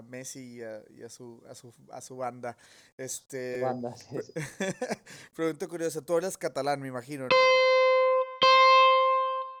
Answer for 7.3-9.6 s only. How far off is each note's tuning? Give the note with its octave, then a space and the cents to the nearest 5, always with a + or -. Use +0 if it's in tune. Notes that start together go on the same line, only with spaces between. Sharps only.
C5 -20
C5 +5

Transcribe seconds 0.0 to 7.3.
Messi y, a, su, a, su, a su banda. Este, banda, sí, sí. Pregunta curiosa, tú eres catalán, me imagino,